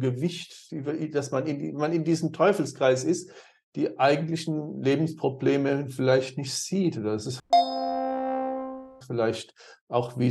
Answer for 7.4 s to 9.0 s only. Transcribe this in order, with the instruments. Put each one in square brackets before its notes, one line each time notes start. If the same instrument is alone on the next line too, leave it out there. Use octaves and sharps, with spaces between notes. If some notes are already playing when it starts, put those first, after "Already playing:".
[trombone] C4 [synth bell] F5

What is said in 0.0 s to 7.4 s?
Gewicht, dass man in, man in diesem Teufelskreis ist, die eigentlichen Lebensprobleme vielleicht nicht sieht. Oder es ist